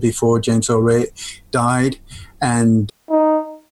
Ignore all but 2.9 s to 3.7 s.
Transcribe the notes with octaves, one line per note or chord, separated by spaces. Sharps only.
D#4